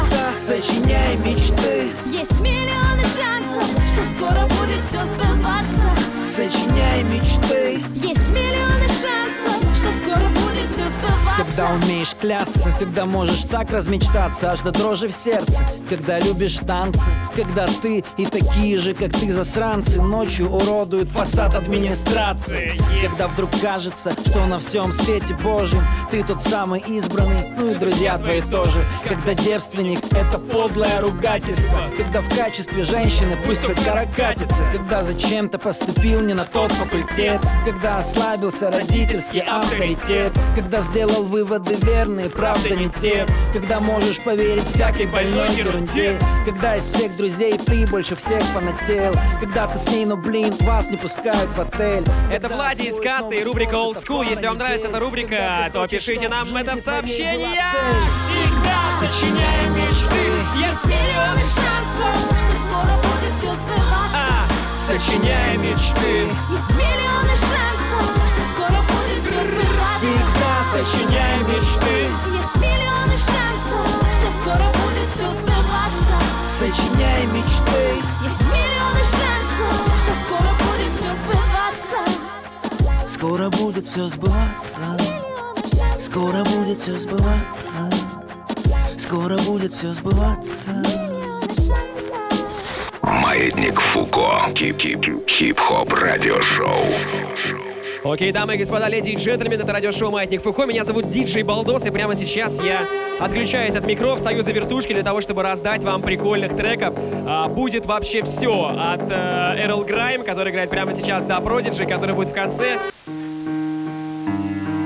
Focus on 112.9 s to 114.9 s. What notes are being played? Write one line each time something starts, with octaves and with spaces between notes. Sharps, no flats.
D#3
D#3
D#3
G2
D#3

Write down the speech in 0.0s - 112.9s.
Тогда сочиняй мечты. Есть миллионы шансов, что скоро будет все сбываться. Сочиняй мечты. Есть миллионы шансов, что скоро будет все сбываться. Когда умеешь клясться, когда можешь так размечтаться Аж до дрожи в сердце, когда любишь танцы Когда ты и такие же, как ты засранцы. Ночью уродуют фасад администрации. Когда вдруг кажется, что на всем свете божьем Ты тот самый избранный, ну и друзья твои тоже. Когда девственник— это подлое ругательство. Когда в качестве женщины пусть хоть каракатится Когда зачем-то поступил не на тот факультет. Когда ослабился родительский авторитет Когда сделал выводы верные, правда не те Когда можешь поверить всякой больной ерунде Когда из всех друзей ты больше всех фанател Когда ты с ней, но блин, вас не пускают в отель Это Влади из Касты и рубрика Old School. Если вам нравится эта рубрика, то пишите нам это в сообщениях. Всегда сочиняем мечты. Есть миллионы шансов, что скоро будет все сбываться А, сочиняем мечты. Есть миллионы шансов, все сбываться Скоро будет все сбываться Скоро будет все сбываться Маятник Фуко. Хип-хоп радиошоу. Окей, дамы и господа, леди и джентльмены, это радиошоу «Маятник Фуко». Меня зовут Диджей Балдос, и прямо сейчас я отключаюсь от микров, стою за вертушки для того, чтобы раздать вам прикольных треков. А, будет вообще все. От э, RL Grime, который играет прямо сейчас, до Продиджи, который будет в конце.